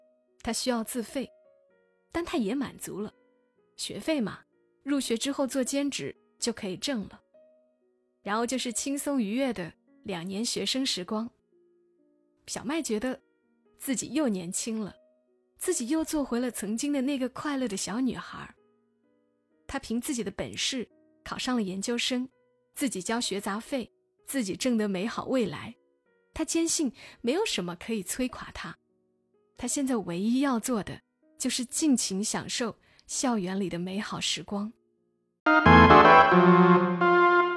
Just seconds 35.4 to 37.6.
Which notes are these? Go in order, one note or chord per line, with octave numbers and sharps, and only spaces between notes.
D#4 F5
E2 A3 G#5 C6
D4 F#4 G#4 A4 E5 C6
B4 C#5 E5 G5
F3 F#3
F4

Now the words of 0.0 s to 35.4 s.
他需要自费，但他也满足了，学费嘛，入学之后做兼职就可以挣了，然后就是轻松愉悦的两年学生时光。小麦觉得，自己又年轻了。自己又做回了曾经的那个快乐的小女孩。她凭自己的本事考上了研究生，自己交学杂费，自己挣得美好未来。她坚信没有什么可以摧垮她。他现在唯一要做的就是尽情享受校园里的美好时光。